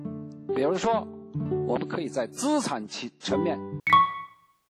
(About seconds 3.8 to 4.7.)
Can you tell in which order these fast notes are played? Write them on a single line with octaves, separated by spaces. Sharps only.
C#7 B6 C#6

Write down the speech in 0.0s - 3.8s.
比如说，我们可以在资产层层面